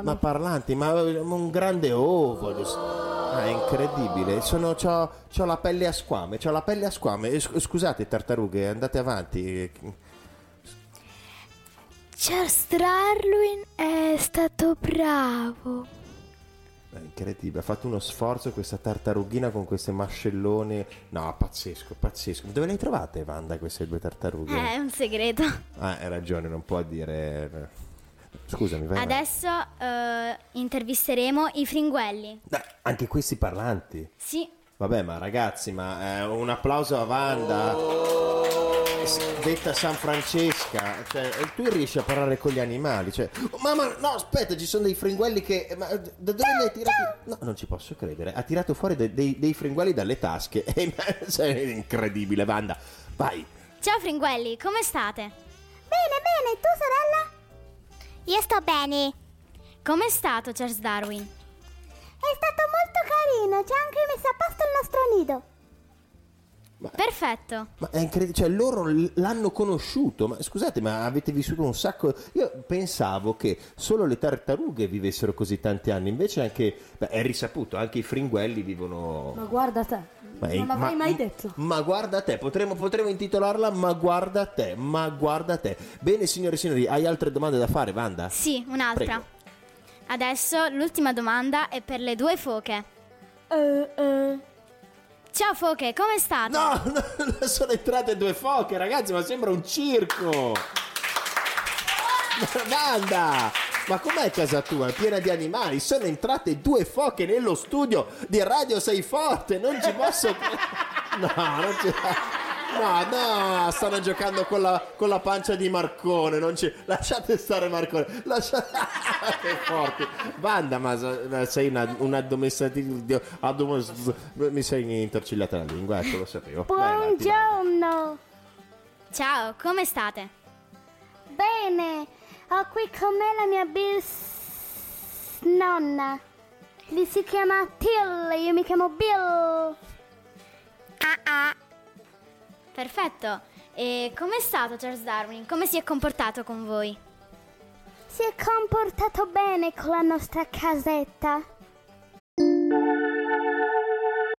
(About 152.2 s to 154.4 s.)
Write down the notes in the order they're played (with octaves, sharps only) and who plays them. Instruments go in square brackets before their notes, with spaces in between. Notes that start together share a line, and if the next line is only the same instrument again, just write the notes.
[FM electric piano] D4 F4
[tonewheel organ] A4 F#5 A5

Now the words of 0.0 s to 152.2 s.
Ma parlanti, ma eh, un grande ovo. Ah, è incredibile. Sono, c'ho, c'ho la pelle a squame, c'ho la pelle a squame. Eh, sc- Scusate, tartarughe, andate avanti. Charles Darwin è stato bravo. È incredibile, ha fatto uno sforzo questa tartarughina con queste mascellone. No, pazzesco, pazzesco. Dove le hai trovate, Wanda, queste due tartarughe? Eh, È un segreto. Ah, hai ragione, non può dire. Scusami, vai. Adesso eh, intervisteremo i fringuelli. Dai, anche questi parlanti. Sì, Vabbè, ma ragazzi, ma eh, un applauso a Wanda. S- Detta San Francesca, cioè, tu riesci a parlare con gli animali. Cioè, oh, mamma, no, aspetta, ci sono dei fringuelli che. Ma da dove li hai tirati? No, non ci posso credere. Ha tirato fuori de- dei, dei fringuelli dalle tasche. Cioè, è incredibile, Wanda. Vai. ciao fringuelli, come state? Bene, bene, tu, sorella? Io sto bene. Com'è stato Charles Darwin? È stato molto carino, ci ha anche messo a posto il nostro nido. Perfetto. Ma è incredibile, cioè loro l'hanno conosciuto, ma scusate, ma avete vissuto un sacco... Io pensavo che solo le tartarughe vivessero così tanti anni, invece anche... beh, è risaputo, anche i fringuelli vivono... Ma guarda te. Ma è- non l'avrei ma- mai detto. Ma guarda te, potremmo, potremmo intitolarla Ma guarda te, ma guarda te. Bene signore e signori, hai altre domande da fare, Wanda? Sì, un'altra. Prego. Adesso l'ultima domanda è per le due foche. Eh, eh. Ciao foche, come state? No, no, sono entrate due foche, ragazzi, ma sembra un circo. Wanda, ma com'è casa tua? È piena di animali. Sono entrate due foche nello studio di Radio Sei Forte. Non ci posso. No, non ci. No, no, stanno giocando con la, con la pancia di Marcone. Non ci... Lasciate stare Marcone. Lasciate... che forti. Wanda, ma sei una, un addomesticato. addomos- Mi sei intercigliata la lingua, ecco, lo sapevo. Buongiorno. Ciao, come state? Bene, ho qui con me la mia bis nonna. Lei si chiama Till, io mi chiamo Bill. Ah ah. Perfetto. E com'è stato Charles Darwin? Come si è comportato con voi? Si è comportato bene con la nostra casetta.